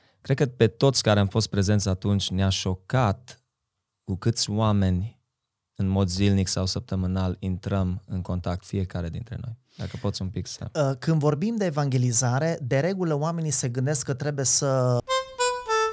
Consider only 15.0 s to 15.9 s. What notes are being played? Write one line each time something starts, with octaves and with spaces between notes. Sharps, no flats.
C5
B4
A4